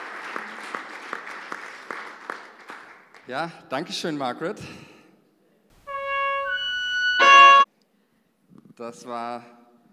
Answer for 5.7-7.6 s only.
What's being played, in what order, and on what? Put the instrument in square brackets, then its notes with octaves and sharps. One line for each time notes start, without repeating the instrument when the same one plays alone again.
[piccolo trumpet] C#5
F#6
[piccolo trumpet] F4 [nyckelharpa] C#5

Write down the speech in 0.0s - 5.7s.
Ja, danke schön, Margaret.